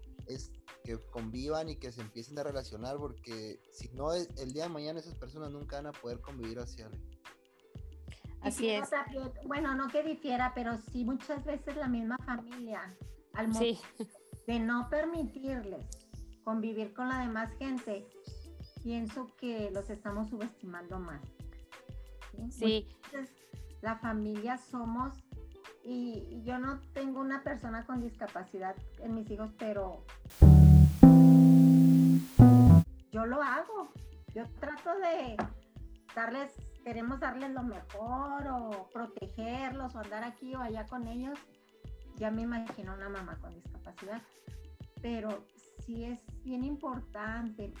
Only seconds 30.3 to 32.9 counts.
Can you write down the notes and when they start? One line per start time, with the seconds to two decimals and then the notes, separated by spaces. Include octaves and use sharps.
30.42 D#2 D3 F#3
31.03 E3 C4
32.39 A#2 B3
32.67 F#2 E3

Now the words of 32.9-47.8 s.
yo lo hago. Yo trato de darles, queremos darles lo mejor o protegerlos o andar aquí o allá con ellos. Ya me imagino una mamá con discapacidad. Pero sí es bien importante.